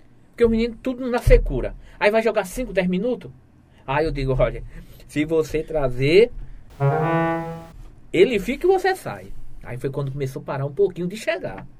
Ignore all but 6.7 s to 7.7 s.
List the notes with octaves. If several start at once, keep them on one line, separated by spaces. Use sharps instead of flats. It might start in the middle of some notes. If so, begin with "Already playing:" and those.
C#3
D#3
E3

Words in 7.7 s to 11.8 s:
ele fica e você sai. Aí foi quando começou a parar um pouquinho de chegar.